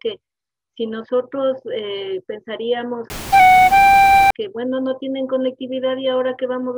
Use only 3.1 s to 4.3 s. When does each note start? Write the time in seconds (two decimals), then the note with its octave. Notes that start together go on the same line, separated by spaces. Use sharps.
3.33 G5
3.39 F#5
3.71 G5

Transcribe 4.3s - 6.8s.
que, bueno, no tienen conectividad y ahora qué vamos